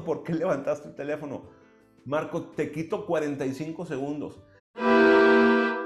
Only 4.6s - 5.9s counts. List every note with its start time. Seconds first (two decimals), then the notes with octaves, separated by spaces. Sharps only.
4.79 A#3 E4 G4 B4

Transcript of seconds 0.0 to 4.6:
¿por qué levantaste el teléfono? Marco, te quito 45 segundos.